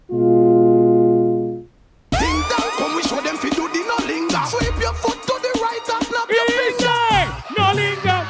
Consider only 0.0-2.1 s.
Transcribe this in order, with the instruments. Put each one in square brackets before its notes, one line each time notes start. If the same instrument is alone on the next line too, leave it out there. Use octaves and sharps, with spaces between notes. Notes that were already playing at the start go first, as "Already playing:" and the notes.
[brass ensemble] B2 G#3 F4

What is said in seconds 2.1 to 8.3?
Ting dong, come we show them fi do the no linger. Sweep your foot to the right and snap your finger. no liga.